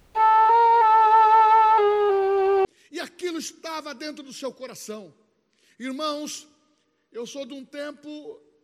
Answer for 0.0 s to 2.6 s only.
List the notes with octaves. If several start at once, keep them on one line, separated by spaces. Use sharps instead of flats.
A4
A#4
A4
G#4
G4